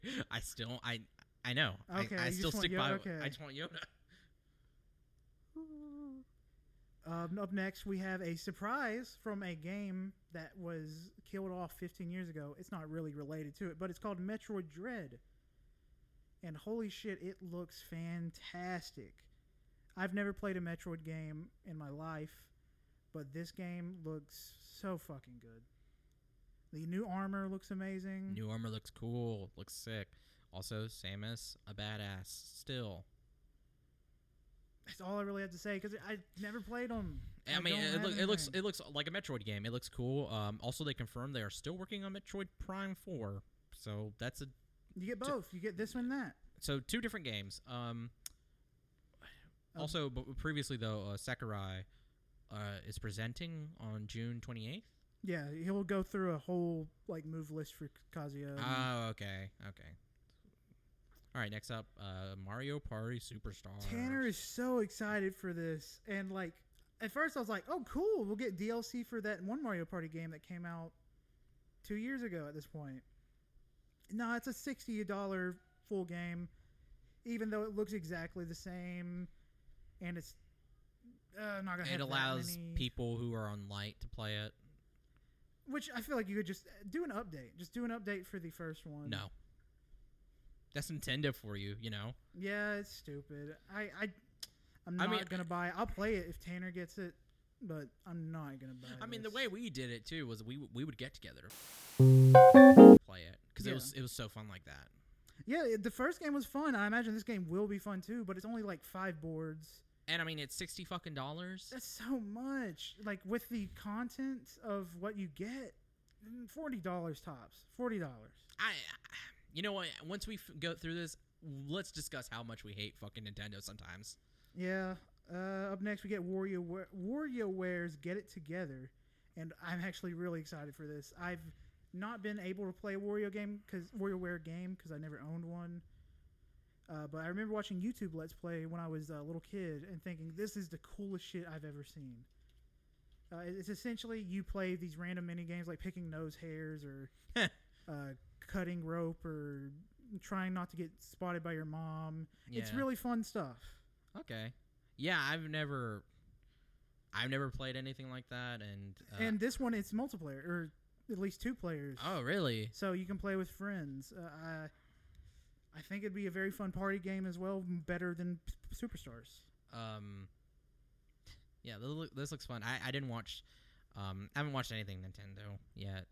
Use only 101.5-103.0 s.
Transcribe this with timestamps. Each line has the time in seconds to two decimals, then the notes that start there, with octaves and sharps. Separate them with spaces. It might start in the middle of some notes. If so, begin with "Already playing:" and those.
102.00 C3
102.35 C5 F#5
102.54 C4 C#5 G5 A6
102.76 G3 A#3 C4 D#4 G#4 A#4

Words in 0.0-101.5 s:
I still, I, I know. Okay, I, I still stick Yoda? by. Okay. I just want Yoda. Um, up next, we have a surprise from a game that was killed off 15 years ago. It's not really related to it, but it's called Metroid Dread. And holy shit, it looks fantastic. I've never played a Metroid game in my life, but this game looks so fucking good. The new armor looks amazing. New armor looks cool. Looks sick. Also, Samus a badass. Still, That's all I really have to say because I never played them. I mean, it, look, it looks it looks like a Metroid game. It looks cool. Um, also, they confirmed they are still working on Metroid Prime Four. So that's a you get both. You get this one, that. so two different games. Um, also, but previously though, uh, Sakurai uh, is presenting on June twenty eighth. Yeah, he'll go through a whole like move list for Kazuya. Oh, okay, okay. All right, next up, uh, Mario Party Superstar. Tanner is so excited for this, and like at first I was like, "Oh, cool, we'll get DLC for that one Mario Party game that came out two years ago." At this point, no, it's a sixty dollar full game, even though it looks exactly the same, and it's uh, not gonna. It allows people who are on light to play it. which I feel like you could just do an update. Just do an update for the first one. No, that's Nintendo for you. You know. Yeah, it's stupid. I, I I'm I not mean- gonna buy. it. I'll play it if Tanner gets it, but I'm not gonna buy. It. I mean, the way we did it too was we we would get together to